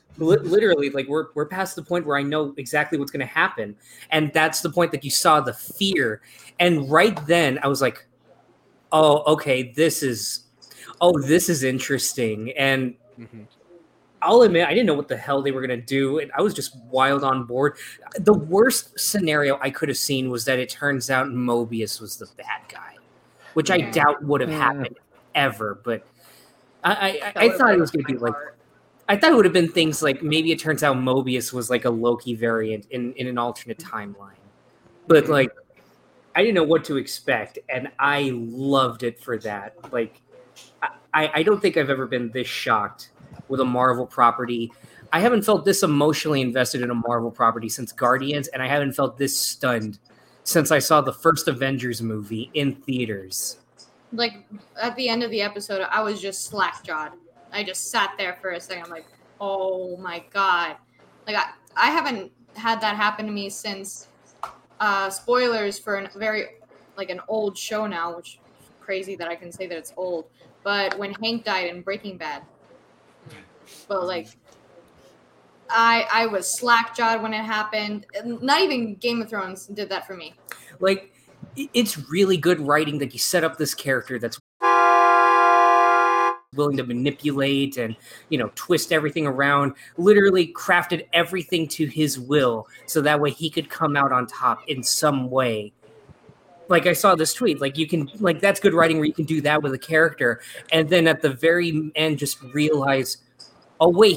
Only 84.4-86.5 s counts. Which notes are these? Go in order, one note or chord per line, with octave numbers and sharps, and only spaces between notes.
F4 G4 B4 F5 G#5